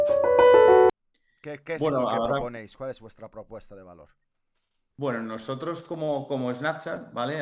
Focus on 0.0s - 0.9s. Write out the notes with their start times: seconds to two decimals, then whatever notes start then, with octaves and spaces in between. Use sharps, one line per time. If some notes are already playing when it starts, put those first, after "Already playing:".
Already playing: D5
0.09 C#5
0.24 B4
0.39 B4
0.54 A4
0.68 F#4